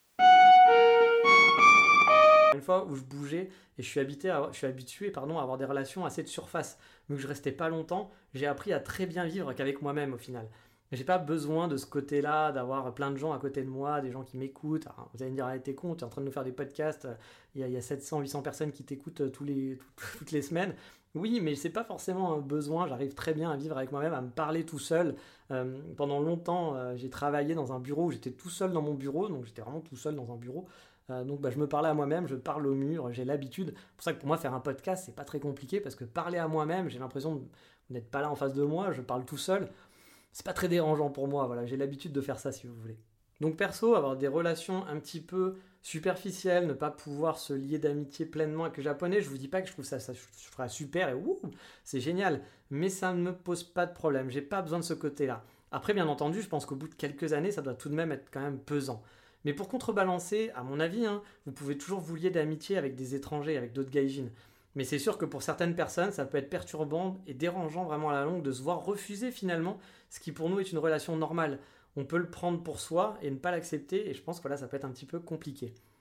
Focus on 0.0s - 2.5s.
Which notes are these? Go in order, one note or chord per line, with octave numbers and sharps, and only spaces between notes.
F#5
A#4
C#6
D6
D#5